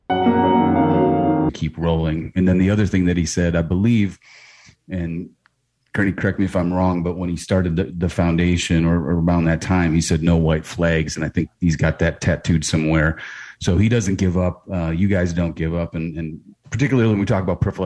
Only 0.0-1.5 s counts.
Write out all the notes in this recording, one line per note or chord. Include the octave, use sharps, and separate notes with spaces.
F#2 F#5
A#3
F#2
D#3
F2 F5
F#3
F2
D#3